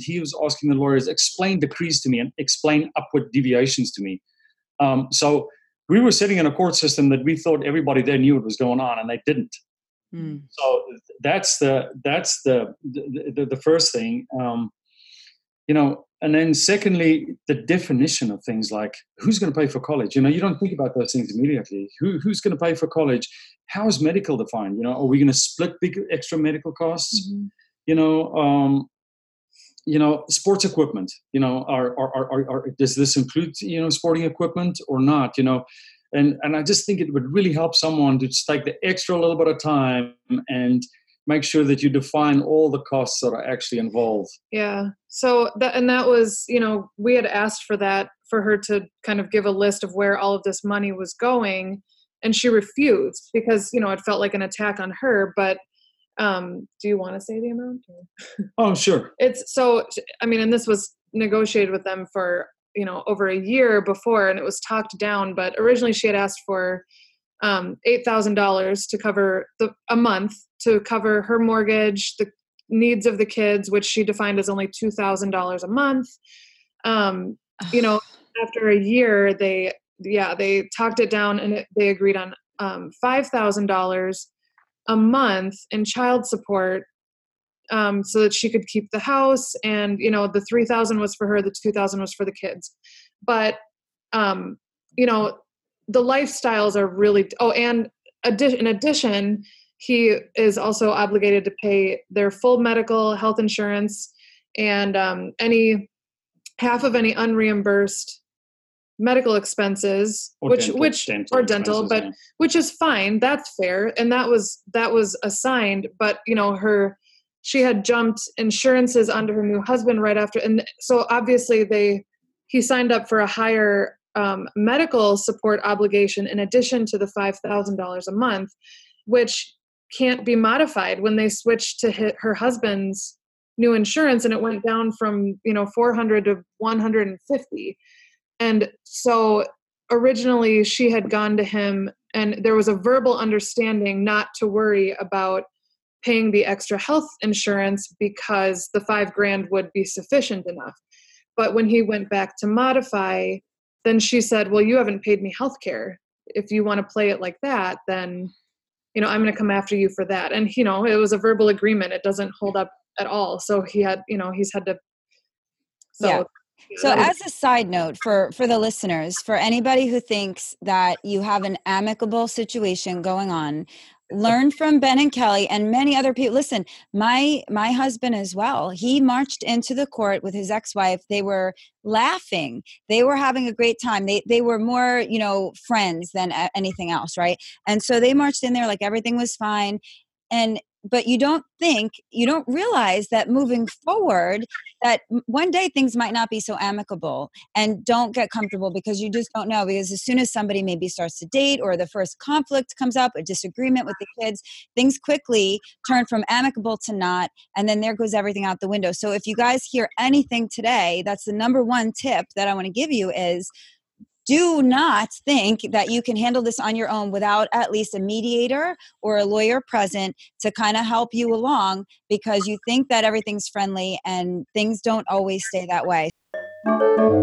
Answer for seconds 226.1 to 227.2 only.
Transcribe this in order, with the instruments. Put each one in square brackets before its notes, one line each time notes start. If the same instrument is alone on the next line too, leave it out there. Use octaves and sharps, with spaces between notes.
[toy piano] D#5
[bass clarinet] A3 [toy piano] D4 G#4
[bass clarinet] A4 [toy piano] C#5
[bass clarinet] A3 [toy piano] A4 D5
[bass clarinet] G#2